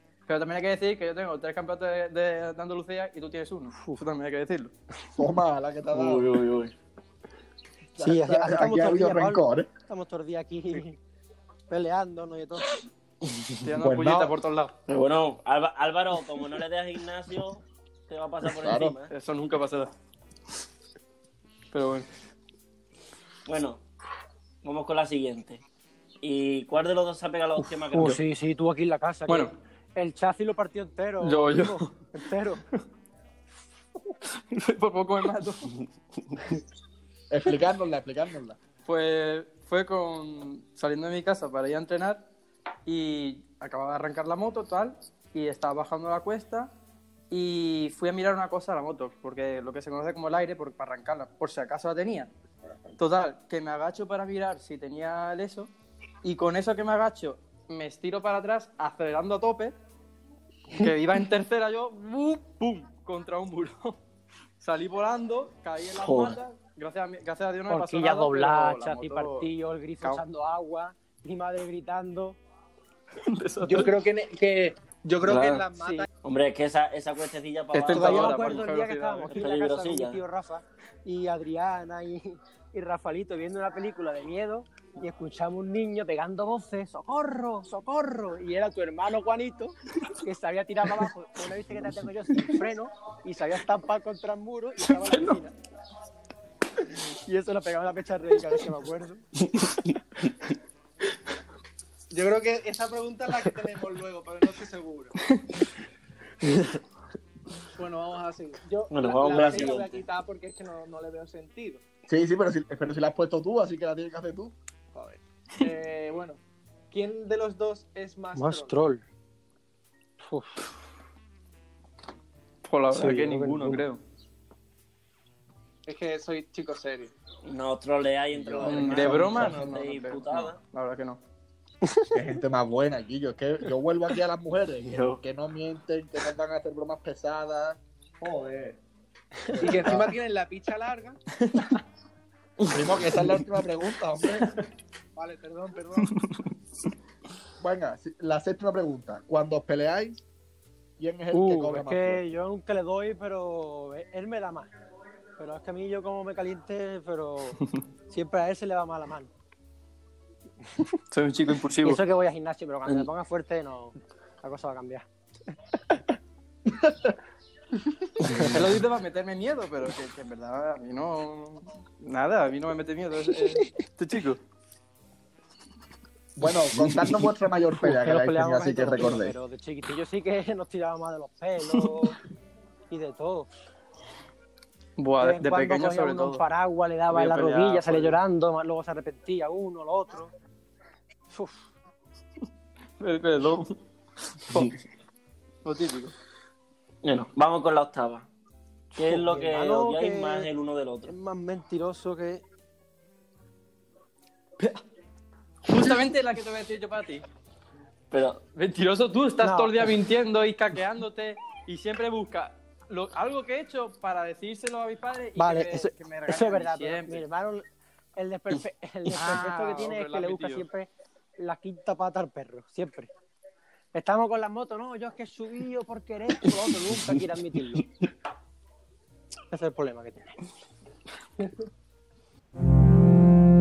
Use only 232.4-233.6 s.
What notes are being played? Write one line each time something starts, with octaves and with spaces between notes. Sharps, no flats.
C2 C3 F3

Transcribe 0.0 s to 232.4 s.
Pero también hay que decir que yo tengo tres campeonatos de, de- de Andalucía y tú tienes uno. Eso también hay que decirlo. Toma, la que te ha dado. Uy, uy, uy. Sí, Aquí ha habido rencor, ¿eh? Estamos todo el día aquí peleándonos y todo. Tirando Pues pullitas no. por todos lados. Pero bueno, Álva- Álvaro, como no le dejas gimnasio, te va a pasar por Claro. encima. ¿eh? Eso nunca pasará. Pero bueno. Bueno, vamos con la siguiente. ¿Y cuál de los dos se ha pegado la hostia más Uh, sí, sí, tú aquí en la casa. que Bueno. el chasis lo partió entero. Yo, yo. Entero. por poco me mato. Explicárnosla, explicárnosla. Pues fue con saliendo de mi casa para ir a entrenar y acababa de arrancar la moto tal y estaba bajando la cuesta y fui a mirar una cosa a la moto porque lo que se conoce como el aire por, para arrancarla por si acaso la tenía total que me agacho para mirar si tenía el eso y con eso que me agacho me estiro para atrás acelerando a tope que iba en tercera yo ¡bum! ¡pum! contra un muro salí volando caí en la Joder. Gracias a, mi- gracias a Dios no me pasó nada doblada, pero la chasis moto- partido, el grifo echando agua, mi madre gritando. Yo creo que, que Yo creo Claro, que las mata. Sí. Hombre, es que esa, esa cuestecilla para Este abajo- Todavía me acuerdo el día que estábamos es aquí en la casa con peligrosilla. mi tío Rafa y Adriana y, y Rafalito viendo una película de miedo y escuchamos un niño pegando voces, ¡socorro, socorro! Y era tu hermano Juanito que se había tirado para abajo con una bicicleta que tengo yo sin freno y se había estampado contra el muro y estaba en la. Y eso lo pegaba en la pecha de cada vez que me acuerdo. Yo creo que esa pregunta es la que tenemos luego, pero no estoy seguro. Bueno, vamos a seguir. Yo Bueno, la, vamos la la la voy a quitar porque es que no, no le veo sentido. Sí, sí, pero si, pero si la has puesto tú, así que la tienes que hacer tú. Joder. Eh, bueno, ¿quién de los dos es más, Más troll? troll. Uf. Por la verdad Sí, que ninguno. creo. Es que soy chico serio. No troleáis entre los De broma, no no, no, la verdad que no. Qué gente más buena, Guillo. Es que yo vuelvo aquí a las mujeres que, Yo. que no mienten, que no van a hacer bromas pesadas. Joder. Y que encima tienen la picha larga. Primo, que esa es la última pregunta, hombre. Vale, perdón, perdón. Venga, la séptima pregunta. Cuando os peleáis, ¿quién es el que Uh, cobra es más? que yo nunca le doy, pero él me da más. Pero es que a mí yo como me caliente, pero siempre a él se le va más la mano. Soy un chico Y impulsivo. eso que voy a gimnasio, pero cuando me ponga fuerte, no, la cosa va a cambiar. Él lo dice para meterme miedo, pero que, que en verdad a mí no. Nada, a mí no me mete miedo ese- este chico. Bueno, contadnos vuestra mayor pelea que tenido, peleamos así que recordéis. Pero de chiquitillo sí que nos tirábamos de los pelos y de todo. Buah, De pequeño sobre uno un todo. paraguas, le daba en la peleado rodilla, salía llorando, más luego se arrepentía uno, lo otro. Uf, El pelo. Lo típico. Bueno, vamos con la octava. ¿Qué es lo que hermano odiáis que- más el uno del es otro? más mentiroso que... Justamente la que te voy a decir yo para ti. Pero, Mentiroso, tú estás No. todo el día mintiendo y caqueándote y siempre buscas lo- algo que he hecho para decírselo a mis padres y Vale, que, me- eso, que me eso es verdad, mi hermano, el desperfe- el desperfecto Ah, que tiene hombre, es que le busca siempre la quinta pata al perro, siempre. Estamos con las motos, no, yo es que he subido por querer, lo otro, nunca quiere admitirlo. Ese es el problema que tiene.